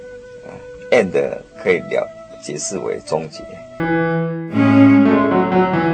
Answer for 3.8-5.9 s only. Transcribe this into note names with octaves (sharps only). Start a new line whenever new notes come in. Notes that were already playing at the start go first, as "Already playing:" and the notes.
Already playing: E3
A2 G#3 C#4
A3
G#3
F#3
F#3
E3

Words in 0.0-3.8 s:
啊，end 可以了解释为终结，